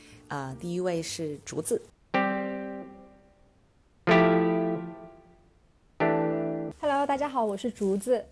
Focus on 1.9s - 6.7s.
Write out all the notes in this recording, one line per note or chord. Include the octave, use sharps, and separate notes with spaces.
G3 C4 G4
F3 A3 E4 G4
E3 A3 D4 G4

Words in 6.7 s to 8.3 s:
Hello，大家好，我是竹子。